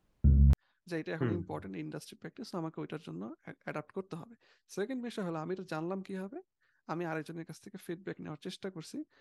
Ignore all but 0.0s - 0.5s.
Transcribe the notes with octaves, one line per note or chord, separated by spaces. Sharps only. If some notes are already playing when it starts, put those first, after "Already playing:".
C#2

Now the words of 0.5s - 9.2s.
যে এটা এখন ইম্পর্টেন্ট ইন্ডাস্ট্রি প্র্যাকটিস আমাকে ওইটার জন্য অ্যাডাপ্ট করতে হবে। সেকেন্ড বিষয় হলো আমি এটা জানলাম কি হবে আমি আরেকজনের কাছ থেকে ফিডব্যাক নেওয়ার চেষ্টা করছি।